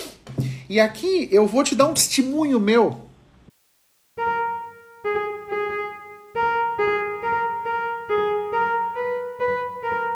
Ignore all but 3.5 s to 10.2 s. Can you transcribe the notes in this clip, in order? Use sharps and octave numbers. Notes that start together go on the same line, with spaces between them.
A#4
G#4
G#4
A#4
G#4
A#4
A#4
G#4
A#4
B4
B4
A#4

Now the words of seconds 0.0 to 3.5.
E aqui eu vou te dar um testemunho meu.